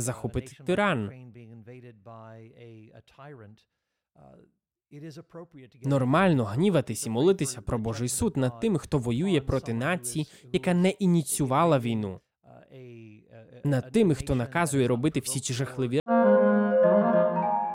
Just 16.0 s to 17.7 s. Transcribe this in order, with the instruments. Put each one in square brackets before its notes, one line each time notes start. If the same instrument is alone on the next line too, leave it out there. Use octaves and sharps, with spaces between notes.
[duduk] A#3 [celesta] C5
[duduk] G#3 [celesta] C5
[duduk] G#3
[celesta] C5
[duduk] F3 [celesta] D#5
[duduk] G#3
A#3
[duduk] F3 [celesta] D#5
[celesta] A#5
G#5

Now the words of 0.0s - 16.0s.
захопити тиран. Нормально гніватись і молитися про Божий суд над тим, хто воює проти нації, яка не ініціювала війну, над тими, хто наказує робити всі ці жахливі